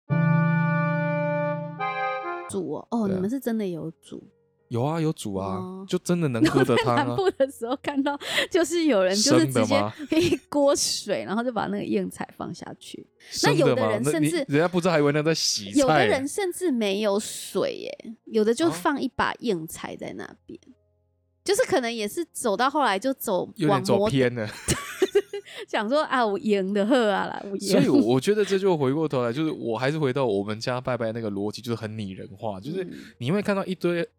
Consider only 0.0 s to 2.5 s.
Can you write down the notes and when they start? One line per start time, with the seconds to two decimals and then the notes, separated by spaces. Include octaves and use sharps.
0.10 C#3 E3 D4 D5
1.80 G#4 C5 G5
2.24 F4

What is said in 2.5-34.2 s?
煮哦，哦，啊、你们是真的有煮。有啊，有煮啊，哦、就真的能喝 的汤啊。南部的时候看到，就是有人就是直接一锅水，然后就把那个硬菜放下去。那有的人甚至人家不知道还以为那在洗菜。有的人甚至没有水耶，有的就放一把硬菜在那边，啊、就是可能也是走到后来就走有点走偏了。想说啊，我赢的喝啊啦，所以我觉得这就回过头来，就是我还是回到我们家拜拜那个逻辑，就是很拟人化，就是你会看到一堆。